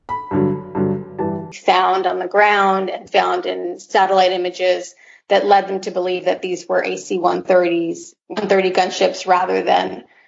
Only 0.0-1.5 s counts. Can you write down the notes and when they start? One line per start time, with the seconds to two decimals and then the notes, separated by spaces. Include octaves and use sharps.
0.09 B5
0.31 G2 D3 F#3
0.75 G2 D3 F#3
1.19 G2 E3 G3 A5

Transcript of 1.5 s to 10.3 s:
found on the ground and found in satellite images that led them to believe that these were AC-130s, 130 gunships rather than